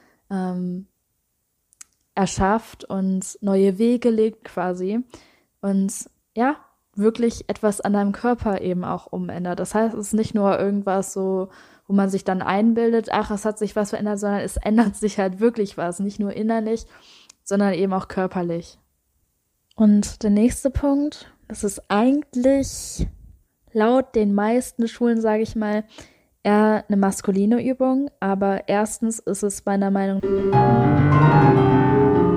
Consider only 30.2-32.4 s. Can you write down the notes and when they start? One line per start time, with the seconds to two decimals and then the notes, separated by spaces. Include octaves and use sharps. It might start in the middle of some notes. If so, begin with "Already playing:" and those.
30.23 G3
30.38 G3
30.52 C2 G#5
30.67 A#2
30.82 G1
30.98 G1
31.12 D#3 C6
31.22 A#5
31.27 G2 G#5
31.42 C3 G#5
31.56 F2 G5
31.71 F2 G5
31.87 G#3
32.01 G2
32.15 F3